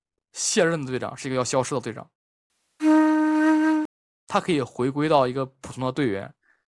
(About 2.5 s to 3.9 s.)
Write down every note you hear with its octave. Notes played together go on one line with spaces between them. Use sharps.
D#4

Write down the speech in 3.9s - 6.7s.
他可以回归到一个普通的队员，